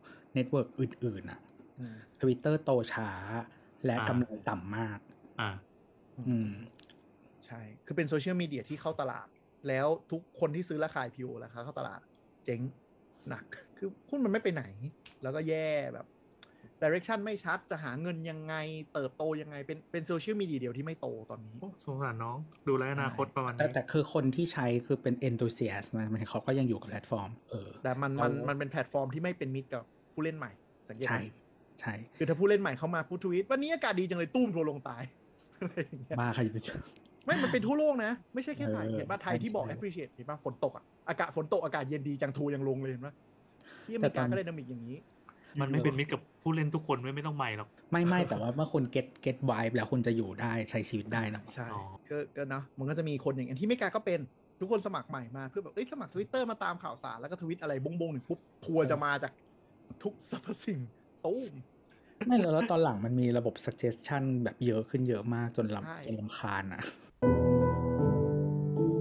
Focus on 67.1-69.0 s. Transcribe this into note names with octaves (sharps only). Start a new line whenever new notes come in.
E2 B2 B4
B4
G2 D3 A4
E3 A4